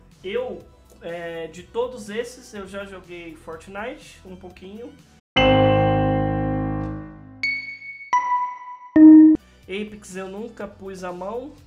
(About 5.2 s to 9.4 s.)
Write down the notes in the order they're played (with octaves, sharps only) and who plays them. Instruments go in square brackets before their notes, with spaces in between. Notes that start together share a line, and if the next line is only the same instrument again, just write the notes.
[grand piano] G#1 C4 C7 E7 F#7
[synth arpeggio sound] C#7
B5
D#4